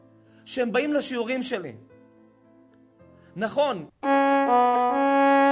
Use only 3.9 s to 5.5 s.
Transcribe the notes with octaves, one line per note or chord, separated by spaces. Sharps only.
C#4
B3
C#4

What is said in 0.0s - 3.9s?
שהם באים לשיעורים שלי. נכון,